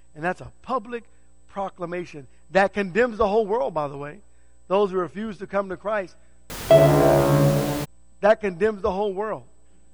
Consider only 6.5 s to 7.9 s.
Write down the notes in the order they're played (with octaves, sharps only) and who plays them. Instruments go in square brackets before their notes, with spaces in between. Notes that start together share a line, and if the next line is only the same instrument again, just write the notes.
[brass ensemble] C#2 [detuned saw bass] D3 [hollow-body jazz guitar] E5